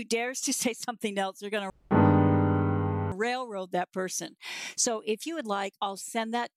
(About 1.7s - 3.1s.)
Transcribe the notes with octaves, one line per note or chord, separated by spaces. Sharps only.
G2 D#3 G#3 B3 D4